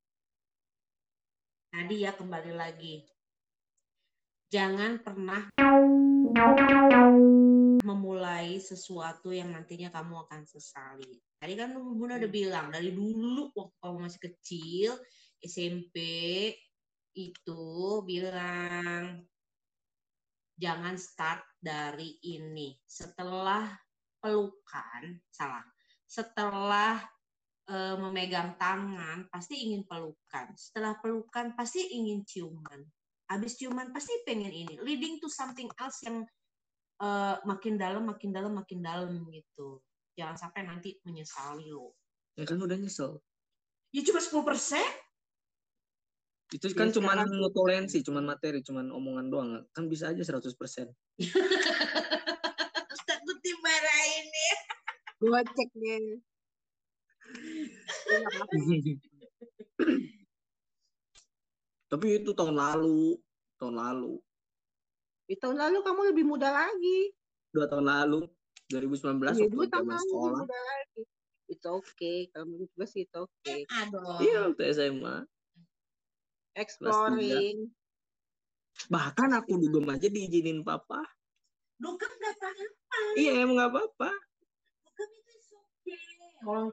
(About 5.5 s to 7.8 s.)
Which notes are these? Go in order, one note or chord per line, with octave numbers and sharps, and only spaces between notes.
C#4
A#3
A#3
C#4
C#4
C#4
B3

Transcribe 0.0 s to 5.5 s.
Tadi ya kembali lagi. Jangan pernah